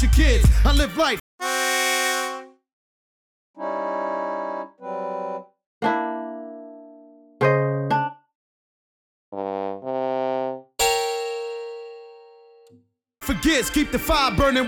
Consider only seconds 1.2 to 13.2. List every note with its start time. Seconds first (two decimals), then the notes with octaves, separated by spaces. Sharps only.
1.42 C4 F#4
3.57 G3 C#4 D#4 E4
4.80 F#3 G3 C4 B4
5.82 A#3 D4 E4
7.41 C#3 C5 D#5
7.90 D4
9.33 G2
9.83 C3
10.80 A#4 C#5 E5 F5 G5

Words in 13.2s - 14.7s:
for gifts, keep the fire burning